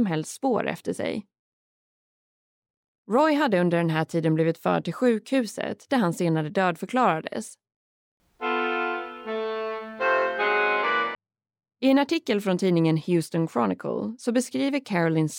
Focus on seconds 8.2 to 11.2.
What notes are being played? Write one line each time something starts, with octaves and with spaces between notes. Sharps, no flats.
B3 F4 A4
A3
C3 A3 F4 C5
F#3 G#3 C4 C#4 G#4 F#5
E3 A#3 B4 D5